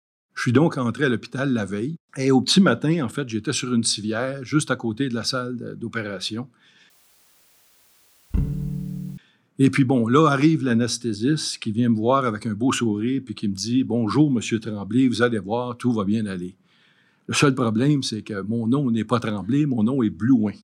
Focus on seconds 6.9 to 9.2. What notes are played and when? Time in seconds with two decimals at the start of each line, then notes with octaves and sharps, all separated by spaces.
8.34 D3 F#3